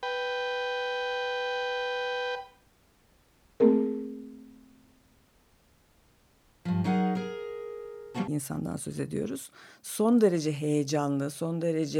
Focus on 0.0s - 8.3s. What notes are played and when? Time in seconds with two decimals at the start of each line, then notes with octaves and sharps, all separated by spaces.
0.03 B4 G5
3.60 A3 A#3 C4 G#4 A#4
6.65 G2 F3
6.84 F#3 D#4 G#4 A#4 F#5
7.15 G#4 A#4
8.14 E3 G3 A#3 B3 F#4 A5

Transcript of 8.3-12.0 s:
insandan söz ediyoruz. Son derece heyecanlı, son derece